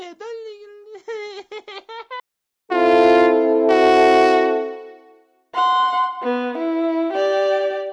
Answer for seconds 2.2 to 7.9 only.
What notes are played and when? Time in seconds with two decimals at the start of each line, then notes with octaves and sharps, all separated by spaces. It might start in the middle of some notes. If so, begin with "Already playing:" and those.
2.71 C4 E4 F4 A4
3.70 F#4
5.55 F#5 C6
6.23 B3
6.58 E4
7.13 G4 D5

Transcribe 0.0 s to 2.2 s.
매달리길래.